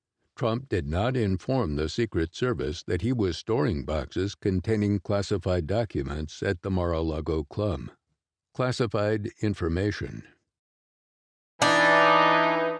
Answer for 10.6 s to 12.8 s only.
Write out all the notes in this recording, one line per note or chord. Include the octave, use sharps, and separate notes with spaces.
E3 D4 D#4